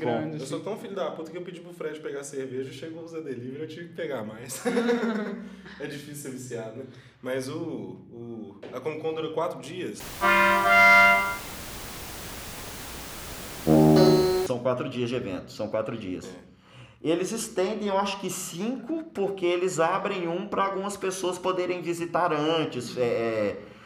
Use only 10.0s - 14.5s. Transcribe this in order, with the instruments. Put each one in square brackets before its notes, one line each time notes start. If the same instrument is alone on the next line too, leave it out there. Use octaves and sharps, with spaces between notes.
[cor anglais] G3 [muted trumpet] F4
[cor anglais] G3 [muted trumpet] F5
[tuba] D#2
[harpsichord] F#3